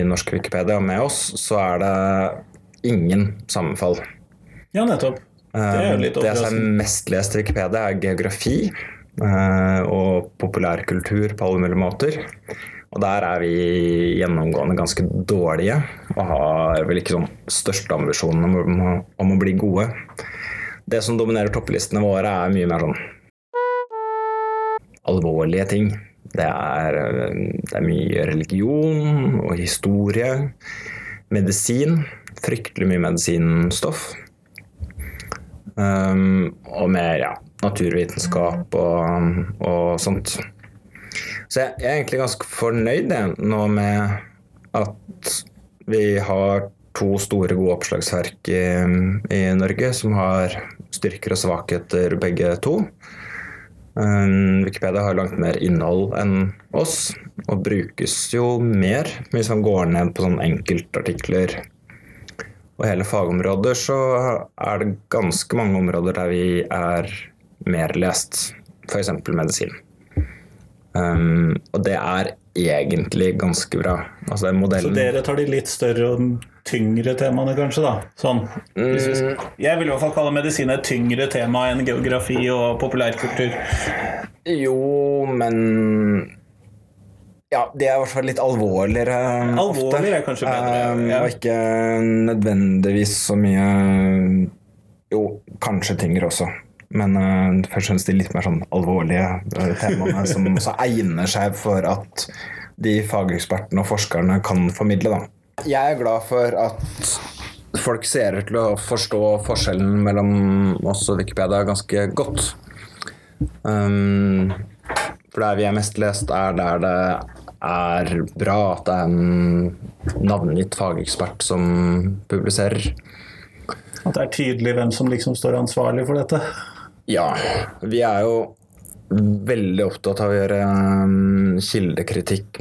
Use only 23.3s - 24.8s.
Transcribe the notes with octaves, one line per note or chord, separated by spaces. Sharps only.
B4
A4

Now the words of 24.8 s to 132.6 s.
alvorlige ting. Det er, eh, det er mye religion og historie. Medisin. Fryktelig mye medisinstoff. Um, og mer ja, naturvitenskap og, og sånt. Så jeg, er egentlig ganske fornøyd nå med at vi har to store, gode oppslagsverk i, i Norge som har styrker og svakheter begge to. Um, Wikipedia har langt mer innhold enn oss, og brukes jo mer hvis man går ned på sånne enkeltartikler og hele fagområder så er det ganske mange områder der vi er mer lest, f.eks. medisin. Um, og det er egentlig ganske bra. Altså Så dere tar de litt større og tyngre temaene, kanskje? da? Sånn. Vi, jeg vil i hvert fall kalle medisin et tyngre tema enn geografi og populærkultur. Jo, men Ja, de er i hvert fall litt alvorligere um, Alvorligere er kanskje bedre, ja. Og ikke nødvendigvis så mye Jo, kanskje tyngre også. Men uh, først og fremst de litt mer sånn alvorlige uh, temaene som også egner seg for at de fagekspertene og forskerne kan formidle. Da. Jeg er glad for at folk ser ut til å forstå forskjellen mellom oss og Wikipedia ganske godt. Um, for der vi er mest lest, er der det er bra at det er en navngitt fagekspert som publiserer. At det er tydelig hvem som liksom står ansvarlig for dette. Ja, vi er jo veldig opptatt av å gjøre um, kildekritikk